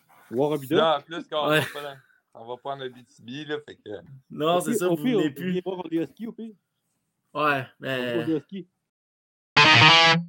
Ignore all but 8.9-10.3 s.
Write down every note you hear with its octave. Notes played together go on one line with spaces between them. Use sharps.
D3
D#3
A#2
D#3
E3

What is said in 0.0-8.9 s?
Voir Abida? en plus, quand ouais. on, va on va prendre le BTB, là, fait que... Non, c'est ça, vous venez plus. On va au pire. Ouais, mais...